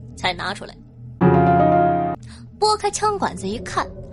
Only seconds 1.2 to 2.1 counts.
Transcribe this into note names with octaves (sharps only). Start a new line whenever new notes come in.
F2 C#3 F3 F#4
F4
F4
D#4
F4